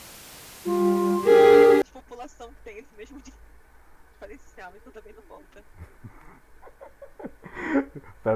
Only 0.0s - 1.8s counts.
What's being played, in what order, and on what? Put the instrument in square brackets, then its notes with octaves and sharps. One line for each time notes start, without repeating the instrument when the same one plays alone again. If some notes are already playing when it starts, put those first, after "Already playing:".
[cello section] G3 [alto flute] F4
[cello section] D4 G4 G#4 [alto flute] A#4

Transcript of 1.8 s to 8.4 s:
de população tem esse mesmo diferencial, então também não conta. pra